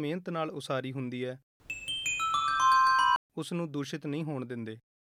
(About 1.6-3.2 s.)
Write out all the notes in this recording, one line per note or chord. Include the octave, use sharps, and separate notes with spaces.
E7
G7
D#7
E6
D6
G6
C6
G6
G6
B5